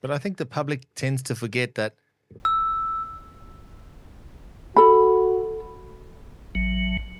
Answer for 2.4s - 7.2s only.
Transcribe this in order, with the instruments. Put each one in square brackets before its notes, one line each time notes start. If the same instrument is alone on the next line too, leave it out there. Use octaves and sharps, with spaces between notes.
[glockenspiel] E6
[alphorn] F#4 [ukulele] A4 B5
[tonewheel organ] A1 F#3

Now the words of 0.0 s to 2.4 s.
But I think the public tends to forget that